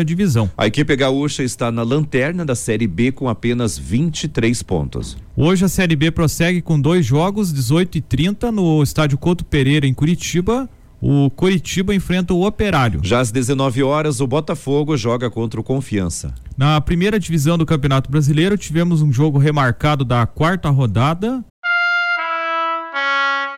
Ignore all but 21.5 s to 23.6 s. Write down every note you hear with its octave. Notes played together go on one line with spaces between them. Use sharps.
F5
E4
C#4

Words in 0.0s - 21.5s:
divisão. A equipe gaúcha está na lanterna da Série B com apenas 23 pontos. Hoje a Série B prossegue com dois jogos, 18 e 30 no estádio Couto Pereira em Curitiba o Coritiba enfrenta o Operário. Já às 19 horas, o Botafogo joga contra o Confiança. Na primeira divisão do Campeonato Brasileiro, tivemos um jogo remarcado da quarta rodada.